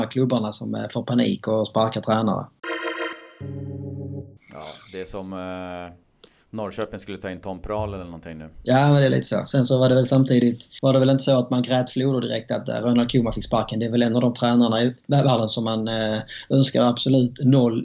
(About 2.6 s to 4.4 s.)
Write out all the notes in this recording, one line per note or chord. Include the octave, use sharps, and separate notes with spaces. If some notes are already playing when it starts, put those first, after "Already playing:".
E4 F4 A#4 C5 D#5
G2 C#3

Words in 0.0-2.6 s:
här klubbarna som eh, får panik och sparkar tränare.